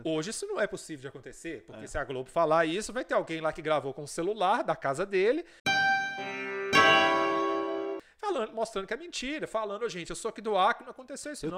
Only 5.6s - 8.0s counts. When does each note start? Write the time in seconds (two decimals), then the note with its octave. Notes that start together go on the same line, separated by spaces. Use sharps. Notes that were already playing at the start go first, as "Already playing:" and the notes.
5.66 G5
6.18 C3 G3
6.73 G2 G3 E4 C#5 G5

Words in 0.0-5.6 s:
Hoje isso não é possível de acontecer, porque se a Globo falar isso, vai ter alguém lá que gravou com o celular da casa dele,